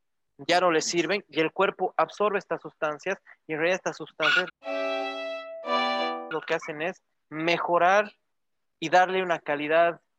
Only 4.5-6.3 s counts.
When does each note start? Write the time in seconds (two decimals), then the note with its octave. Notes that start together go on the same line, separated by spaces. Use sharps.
4.64 C#4 G4 E5
5.66 B3 E4 G4 D5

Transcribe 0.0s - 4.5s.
ya no les sirven y el cuerpo absorbe estas sustancias y en realidad estas sustancias